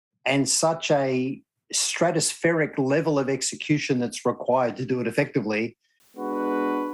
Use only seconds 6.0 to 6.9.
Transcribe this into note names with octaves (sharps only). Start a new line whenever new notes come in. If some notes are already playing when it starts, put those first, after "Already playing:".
G#3 B3 D4 F#4 B4